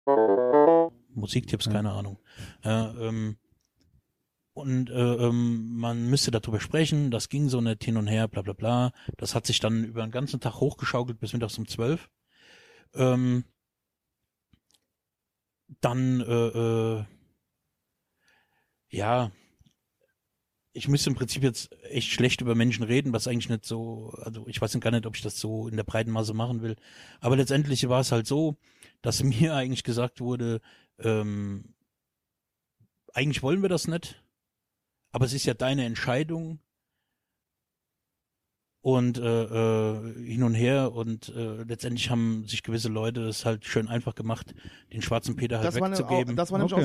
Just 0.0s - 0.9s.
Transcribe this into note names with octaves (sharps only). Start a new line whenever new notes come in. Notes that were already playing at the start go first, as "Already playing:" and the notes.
C#3
A2
G2
B2
D3
E3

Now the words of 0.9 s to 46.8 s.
Musiktipps, ja. keine Ahnung. Ja, ähm, und äh, ähm, man müsste darüber sprechen, das ging so nicht hin und her, bla bla bla. Das hat sich dann über den ganzen Tag hochgeschaukelt bis mittags um zwölf. Ähm, dann, äh, äh, ja, ich müsste im Prinzip jetzt echt schlecht über Menschen reden, was eigentlich nicht so, also ich weiß gar nicht, ob ich das so in der breiten Masse machen will. Aber letztendlich war es halt so, dass mir eigentlich gesagt wurde, ähm, eigentlich wollen wir das nicht aber es ist ja deine Entscheidung und äh, äh, hin und her und äh, letztendlich haben sich gewisse Leute es halt schön einfach gemacht, den schwarzen Peter halt das wegzugeben. War das war nämlich okay.